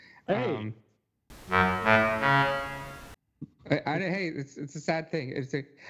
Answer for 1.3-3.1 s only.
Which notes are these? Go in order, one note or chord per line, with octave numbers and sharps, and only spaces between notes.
F#2
A2
C#3